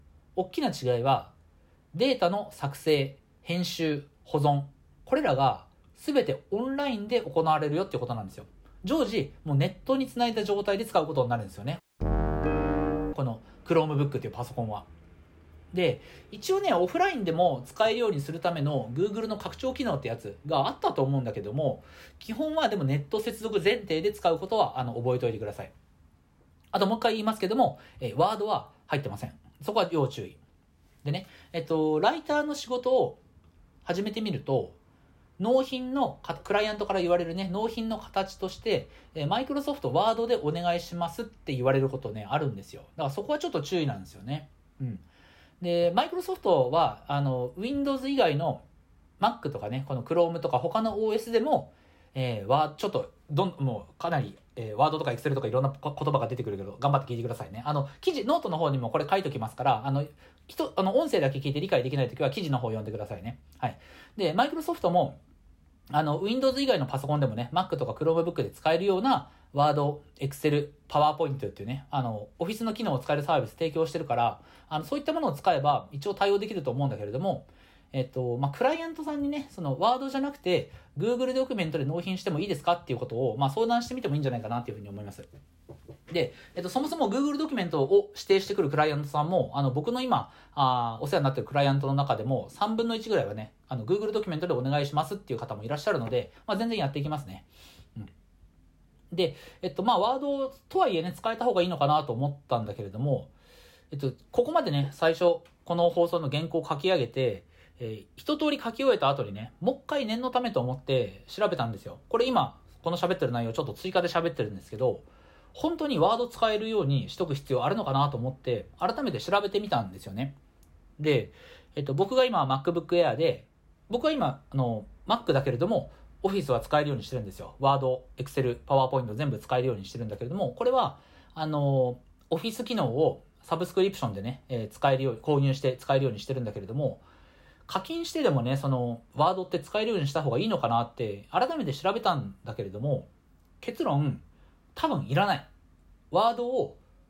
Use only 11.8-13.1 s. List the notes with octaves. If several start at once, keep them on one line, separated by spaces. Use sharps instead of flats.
G1 D#2
D4 A#4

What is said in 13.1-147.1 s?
この Chromebook っていうパソコンは。で、一応ね、オフラインでも使えるようにするための Google の拡張機能ってやつがあったと思うんだけども、基本はでもネット接続前提で使うことは、あの、覚えておいてください。あともう一回言いますけども、えー、ワードは入ってません。そこは要注意。でね、えっと、ライターの仕事を始めてみると、納品の、クライアントから言われるね、納品の形として、えマイクロソフトワードでお願いしますって言われることね、あるんですよ。だからそこはちょっと注意なんですよね。うん。で、マイクロソフトは、あの、Windows 以外の Mac とかね、この Chrome とか他の OS でも、えー、は、ちょっと、どん、もう、かなり、えー、ワードとかエクセルとかいろんな言葉が出てくるけど、頑張って聞いてくださいね。あの、記事、ノートの方にもこれ書いときますから、あの、人、あの、音声だけ聞いて理解できないときは記事の方読んでくださいね。はい。で、マイクロソフトも、あの、Windows 以外のパソコンでもね、Mac とか Chromebook で使えるような、ワード、Excel、PowerPoint っていうね、あの、オフィスの機能を使えるサービス提供してるから、あの、そういったものを使えば一応対応できると思うんだけれども、えっと、まあ、クライアントさんにね、そのワードじゃなくて、Google ドキュメントで納品してもいいですかっていうことを、まあ、相談してみてもいいんじゃないかなっていうふうに思います。で、えっと、そもそも Google ドキュメントを指定してくるクライアントさんも、あの、僕の今、あお世話になってるクライアントの中でも、3分の1ぐらいはね、あの、Google ドキュメントでお願いしますっていう方もいらっしゃるので、まあ、全然やっていきますね。で、えっと、まあ、ワードとはいえね、使えた方がいいのかなと思ったんだけれども、えっと、ここまでね、最初、この放送の原稿を書き上げて、えー、一通り書き終えた後にね、もう一回念のためと思って調べたんですよ。これ今、この喋ってる内容ちょっと追加で喋ってるんですけど、本当にワード使えるようにしとく必要あるのかなと思って、改めて調べてみたんですよね。で、えっと、僕が今 MacBook Air で、僕は今、あの、Mac だけれども、Office は使えるようにしてるんですよ。Word、Excel、PowerPoint 全部使えるようにしてるんだけれども、これは、あの、Office 機能をサブスクリプションでね、えー、使えるように、購入して使えるようにしてるんだけれども、課金してでもね、その、ワードって使えるようにした方がいいのかなって、改めて調べたんだけれども、結論、多分いらない。ワードを